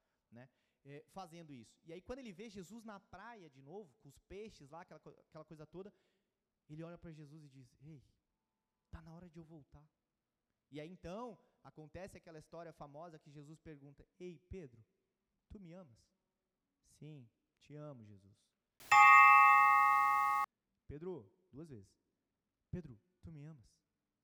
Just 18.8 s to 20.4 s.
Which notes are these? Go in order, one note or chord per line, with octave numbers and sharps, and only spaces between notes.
G#5 C#6 D#6 A#6 C7 E7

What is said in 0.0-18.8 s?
né? É, fazendo isso. E aí quando ele vê Jesus na praia de novo, com os peixes lá, aquela, aquela coisa toda, ele olha para Jesus e diz: Ei, tá na hora de eu voltar. E aí então acontece aquela história famosa que Jesus pergunta: Ei, Pedro, tu me amas? Sim, te amo, Jesus.